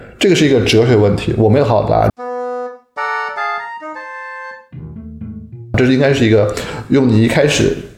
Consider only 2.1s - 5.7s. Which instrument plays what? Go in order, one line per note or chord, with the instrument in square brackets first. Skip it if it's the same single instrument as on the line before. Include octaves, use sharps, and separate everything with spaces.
[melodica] B3
A4 D5 F#5 A#5
G#4 F5 A5
A#5
D#4
C5 A5
[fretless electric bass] E1 A#1 D#2 A#2
D#2 A3
D#2 G#2 G#3 A3
A#2